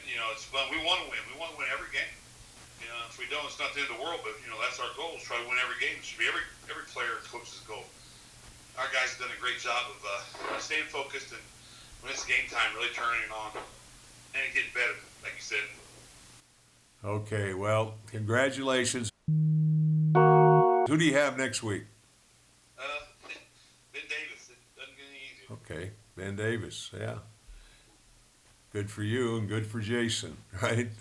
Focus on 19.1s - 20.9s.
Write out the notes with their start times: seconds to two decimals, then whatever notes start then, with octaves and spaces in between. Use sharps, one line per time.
19.28 D#3
20.15 A#3 F#4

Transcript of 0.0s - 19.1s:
You know, it's fun. We want to win. We want to win every game. You know, if we don't, it's not the end of the world. But you know, that's our goal: is try to win every game. It should be every every player and coach's goal. Our guys have done a great job of uh, staying focused and when it's game time, really turning it on and getting better, like you said. Okay, well, congratulations.